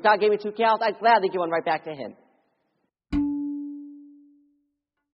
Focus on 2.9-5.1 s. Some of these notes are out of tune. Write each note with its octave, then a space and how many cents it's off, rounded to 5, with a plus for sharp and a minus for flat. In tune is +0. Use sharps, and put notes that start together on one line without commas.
D4 -30